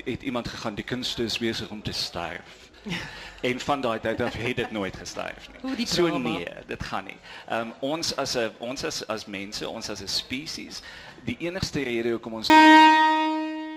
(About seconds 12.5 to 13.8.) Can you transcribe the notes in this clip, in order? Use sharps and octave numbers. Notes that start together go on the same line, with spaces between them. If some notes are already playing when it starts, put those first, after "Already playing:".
Already playing: D#4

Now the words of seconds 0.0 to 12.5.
het iemand gegaan die kunste is besig om te sterf. en van daai tyd af het dit nooit gesterf nie. Hoe die so nee, dit gaan nie. Ehm um, ons as 'n ons as as mense, ons as 'n spesies, die enigste rede hoekom ons